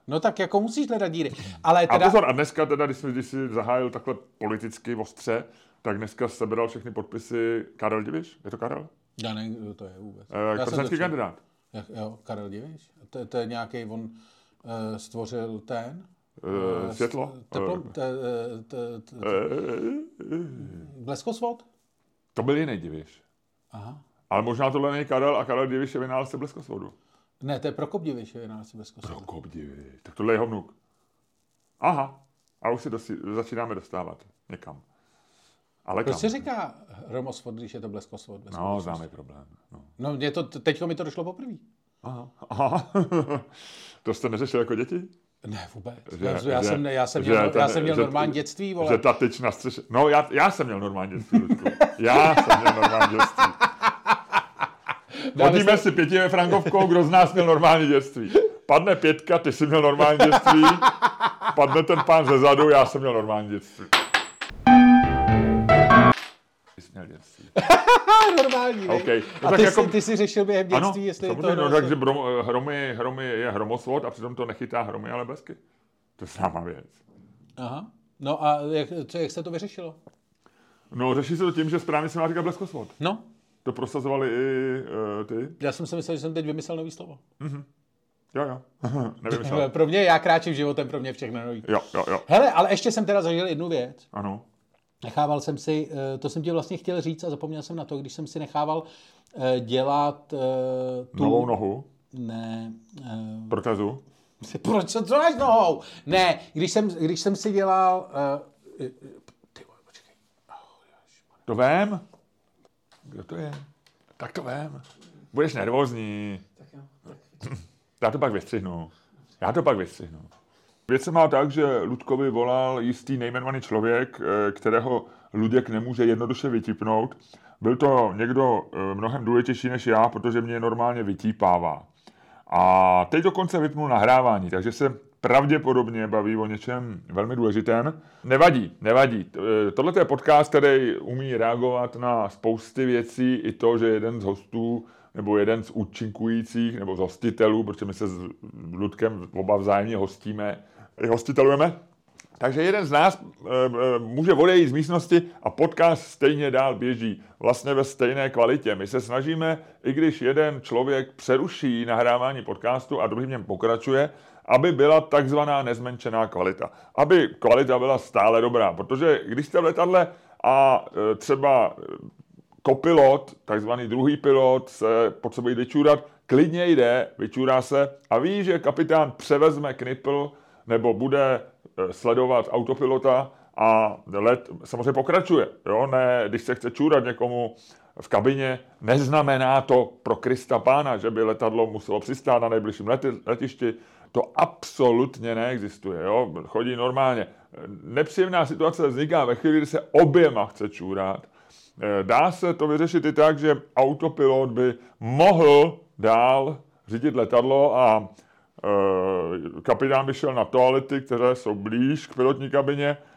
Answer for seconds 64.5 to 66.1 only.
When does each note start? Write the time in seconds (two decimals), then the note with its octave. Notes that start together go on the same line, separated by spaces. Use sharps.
64.67 B3 G5
65.03 C2
65.27 C2 A2
65.69 D1 G1 E5 F#5
65.90 B1 A3 A#3 C#6 G6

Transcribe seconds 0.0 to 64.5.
No tak jako musíš hledat díry. Ale A teda, pozor, a dneska teda, když jsi, když jsi zahájil takhle politicky ostře, tak dneska sebral všechny podpisy Karel Diviš. Je to Karel? já kdo to je vůbec. Eh, prezidentský kandidát. Jak, jo, Karel Diviš? To, to je nějaký, on uh, stvořil ten? Eh, Světlo? Teplo, Eh, te, te, te, eh, bleskosvod? To byl jiný diviš. Aha. Ale možná tohle není Karel a Karel Diviš je vynálezce bleskosvodu. Ne, to je Prokop Diviš, je bez kosu. Prokop Diviš. Tak tohle je jeho vnuk. Aha. A už se dosi, začínáme dostávat někam. Ale Proč se říká hromosvod, když je to bleskosvod? No, známý problém. No. no mě to, teďko mi to došlo poprvé. Aha. Aha. to jste neřešili jako děti? Ne, vůbec. Že- já, že- jsem, já jsem že měl, ten- já jsem měl že- normální dětství, vole. Že ta tyč na střeše... No, já, já jsem měl normální dětství, Ludku. Já jsem měl normální dětství. Hodíme si pěti frankovkou, kdo z nás měl normální dětství. Padne pětka, ty jsi měl normální dětství. Padne ten pán ze zadu, já jsem měl normální dětství.